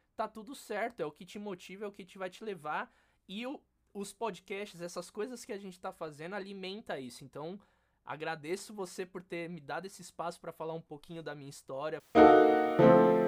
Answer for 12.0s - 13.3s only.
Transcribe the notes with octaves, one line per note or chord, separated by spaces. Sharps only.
A#3 D#4 F#4 A4
F3 A3 C4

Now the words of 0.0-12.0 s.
tá tudo certo. É o que te motiva, é o que te vai te levar. E o, os podcasts, essas coisas que a gente tá fazendo, alimenta isso. Então, Agradeço você por ter me dado esse espaço para falar um pouquinho da minha história,